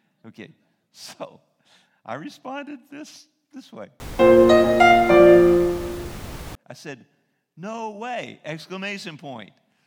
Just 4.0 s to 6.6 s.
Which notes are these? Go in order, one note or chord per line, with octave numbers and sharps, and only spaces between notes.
A#2 C5
D#5
A#2
F5
F3 D5